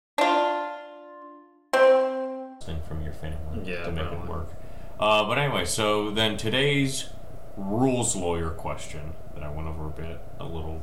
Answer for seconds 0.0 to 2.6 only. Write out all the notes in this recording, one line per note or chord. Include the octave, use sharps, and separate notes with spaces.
D4 F4
C4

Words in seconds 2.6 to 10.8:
thing from your family Yeah, to make it work. Uh, but anyway, so then today's rules lawyer question that I went over a bit, a little